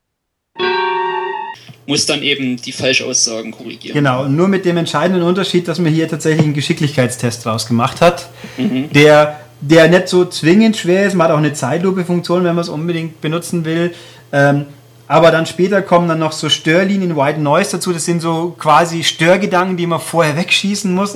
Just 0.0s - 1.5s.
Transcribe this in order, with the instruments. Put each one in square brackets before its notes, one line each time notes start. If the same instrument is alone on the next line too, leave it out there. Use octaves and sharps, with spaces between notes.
[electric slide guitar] F#4 G4 [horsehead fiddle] A5 A#5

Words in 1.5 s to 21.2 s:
muss dann eben die Falschaussagen korrigieren. Genau, nur mit dem entscheidenden Unterschied, dass man hier tatsächlich einen Geschicklichkeitstest draus gemacht hat, mhm. der, der nicht so zwingend schwer ist. Man hat auch eine Zeitlupe-Funktion, wenn man es unbedingt benutzen will. Ähm, aber dann später kommen dann noch so Störlinien, White Noise dazu. Das sind so quasi Störgedanken, die man vorher wegschießen muss.